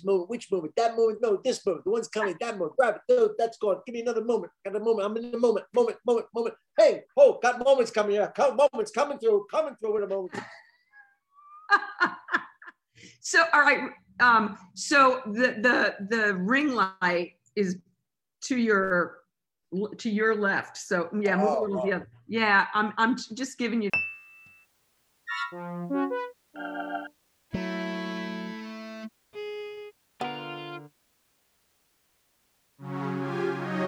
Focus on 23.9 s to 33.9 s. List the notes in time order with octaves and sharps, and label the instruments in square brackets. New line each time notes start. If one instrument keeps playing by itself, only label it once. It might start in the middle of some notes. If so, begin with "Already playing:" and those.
[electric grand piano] E7
[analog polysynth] B5 C#6 E6 F6 A6 A#6
F3
C#4 F#4
B4
[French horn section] F#3 A#3 D4 [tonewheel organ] F5 G5
[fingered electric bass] F#3 [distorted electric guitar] A3 [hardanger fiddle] E4
[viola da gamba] G#4
[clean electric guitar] D3 A#4 [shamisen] B3 [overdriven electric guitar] F4
[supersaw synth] C#3 F#3 C#4
F4 G4 G#5
F#3 D#4 C#5 D#5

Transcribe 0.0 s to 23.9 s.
moment. Which moment? That moment? No, this moment. The one's coming. That moment. Grab it. No, that's gone. Give me another moment. Got a moment. I'm in the moment. Moment. Moment. Moment. Hey, oh, got moments coming. Yeah, moments coming through. Coming through in a moment. so all right um so the the the ring light is to your to your left so yeah move a little Oh, yeah i'm i'm just giving you